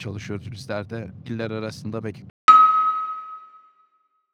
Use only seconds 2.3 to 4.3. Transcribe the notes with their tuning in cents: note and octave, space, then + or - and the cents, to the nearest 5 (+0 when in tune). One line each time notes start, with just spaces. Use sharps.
D#6 +40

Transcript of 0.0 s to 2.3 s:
çalışıyoruz. Bizler de iller arasında mekik